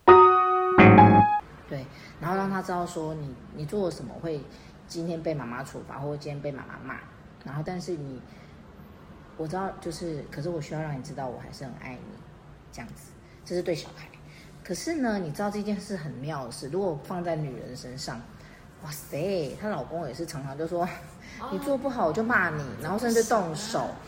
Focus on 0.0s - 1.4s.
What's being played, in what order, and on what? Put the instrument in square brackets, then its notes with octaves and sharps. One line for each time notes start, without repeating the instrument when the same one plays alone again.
[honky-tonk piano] F#4 D#6 [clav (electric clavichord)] A#5
[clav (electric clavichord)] A1 G#2 F#3
[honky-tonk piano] G#5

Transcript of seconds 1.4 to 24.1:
对，然后让他知道说你你做了什么会今天被妈妈处罚，或者今天被妈妈骂。然后，但是你我知道，就是可是我需要让你知道我还是很爱你，这样子，这是对小孩。可是呢，你知道这件事很妙的是，如果放在女人身上，哇塞，她老公也是常常就说、哦、你做不好我就骂你，然后甚至动手。